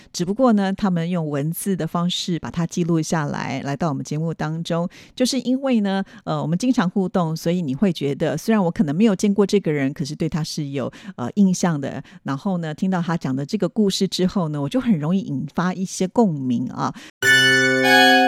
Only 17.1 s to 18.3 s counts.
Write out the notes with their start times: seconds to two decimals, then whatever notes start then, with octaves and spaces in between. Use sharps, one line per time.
17.22 C3 F#6 A6 C#7
17.84 F#5 G#5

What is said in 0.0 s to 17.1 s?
只不过呢，他们用文字的方式把它记录下来，来到我们节目当中，就是因为呢，呃，我们经常互动，所以你会觉得，虽然我可能没有见过这个人，可是对他是有呃印象的。然后呢，听到他讲的这个故事之后呢，我就很容易引发一些共鸣啊。